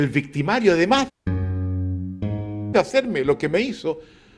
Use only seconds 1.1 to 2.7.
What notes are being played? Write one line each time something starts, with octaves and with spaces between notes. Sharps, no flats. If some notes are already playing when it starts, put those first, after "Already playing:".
F#2
G#2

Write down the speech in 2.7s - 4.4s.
de hacerme lo que me hizo,